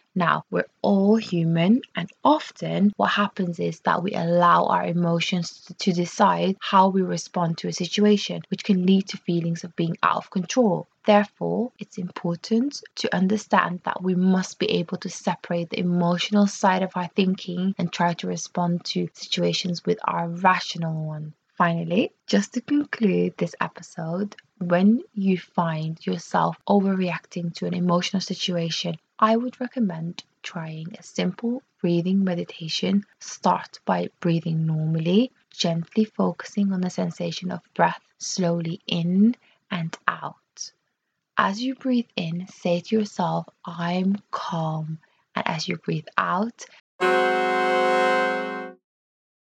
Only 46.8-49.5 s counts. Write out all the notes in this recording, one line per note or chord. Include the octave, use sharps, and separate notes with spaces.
F#3 G#3 C4 F#4 C5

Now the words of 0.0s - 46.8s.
Now, we're all human, and often what happens is that we allow our emotions to decide how we respond to a situation, which can lead to feelings of being out of control. Therefore, it's important to understand that we must be able to separate the emotional side of our thinking and try to respond to situations with our rational one. Finally, just to conclude this episode, when you find yourself overreacting to an emotional situation, I would recommend trying a simple breathing meditation. Start by breathing normally, gently focusing on the sensation of breath slowly in and out. As you breathe in, say to yourself, I'm calm. And as you breathe out,